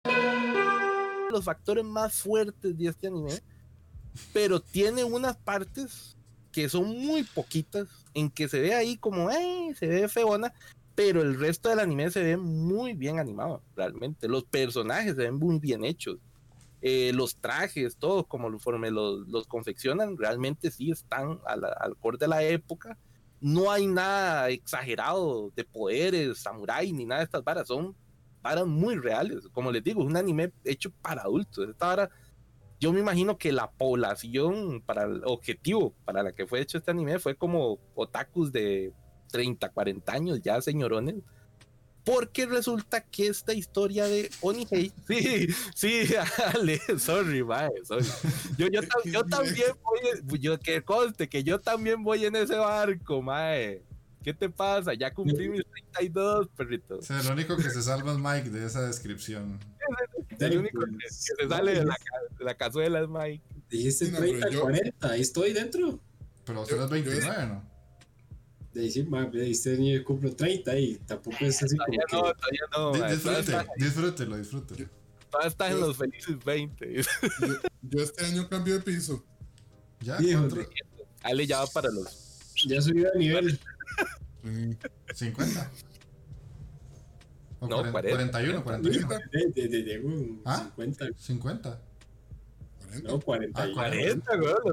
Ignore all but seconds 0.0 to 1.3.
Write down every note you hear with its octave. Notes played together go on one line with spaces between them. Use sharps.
A#3 B4
G4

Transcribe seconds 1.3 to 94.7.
los factores más fuertes de este anime, pero tiene unas partes que son muy poquitas, en que se ve ahí como, eh, se ve feona, pero el resto del anime se ve muy bien animado, realmente. Los personajes se ven muy bien hechos. Eh, los trajes, todos como los, los confeccionan, realmente sí están al, al core de la época. No hay nada exagerado de poderes, samurái, ni nada de estas varas. Son varas muy reales. Como les digo, es un anime hecho para adultos. Esta vara yo me imagino que la población para el objetivo para la que fue hecho este anime fue como otakus de 30, 40 años, ya señorones. Porque resulta que esta historia de Onihei, sí, sí, Ale, sorry, mae, sorry. Yo, yo, yo también voy, yo que conste que yo también voy en ese barco, mae. ¿Qué te pasa? Ya cumplí mis 32, perrito. O sea, el único que se salva es Mike de esa descripción. El único que, que se sale de la, de la cazuela es Mike. Dijiste Sí, no, pero 30, yo- 40, ahí estoy dentro. Pero solo es yo es- 29, ¿no? De decir, ma, de este año cumplo 30 y tampoco es así como Todavía que. no, todavía no. Disfrute, disfrútelo, disfrútelo. todavía estás en los felices 20. Yo, yo este año cambio de piso. Ya, cuatro- Ale ya va para los. Ya subí de nivel. Mm, 50. O No, 40, 40. 41, 41. De, de, de, de un ¿Ah? 50, 50. 40. no 40. Ah, 40, güey, lo